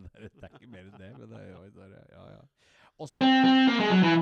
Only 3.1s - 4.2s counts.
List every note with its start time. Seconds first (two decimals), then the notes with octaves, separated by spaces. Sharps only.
3.21 C4
3.44 C4
3.67 A#3
3.80 G#3
3.90 F#3
4.03 E3